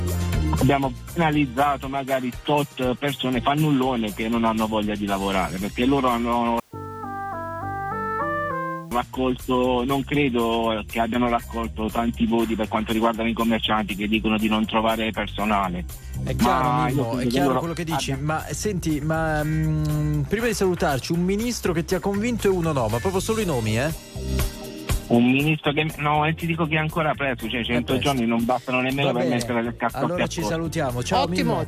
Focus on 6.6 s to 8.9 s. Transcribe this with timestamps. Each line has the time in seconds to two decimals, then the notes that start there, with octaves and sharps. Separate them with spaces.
6.73 G1 A4
7.03 G1 G4
7.33 G1 E4
7.62 G1 G4
7.91 G2 A4
8.21 E3 D5
8.50 E3 C5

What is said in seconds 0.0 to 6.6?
abbiamo penalizzato magari tot persone fannullone che non hanno voglia di lavorare perché loro hanno